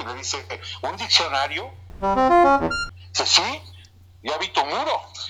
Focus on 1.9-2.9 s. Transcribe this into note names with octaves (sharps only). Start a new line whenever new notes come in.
G3
C4
F4
C#4
E2
F6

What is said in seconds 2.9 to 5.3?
Dice, sí, ya vi tu muro.